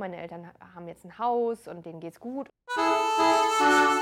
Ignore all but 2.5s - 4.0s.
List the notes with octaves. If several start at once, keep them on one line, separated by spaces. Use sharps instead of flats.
B4
E4 G#4 A4
E4 G#4
D4 F#4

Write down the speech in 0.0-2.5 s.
meine Eltern haben jetzt ein Haus und denen geht's gut